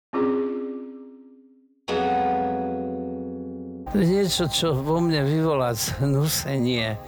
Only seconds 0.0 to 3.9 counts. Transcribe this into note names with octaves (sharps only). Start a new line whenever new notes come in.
C4 C#4 F4 G#4 D5
F2 F#3 G#3 B3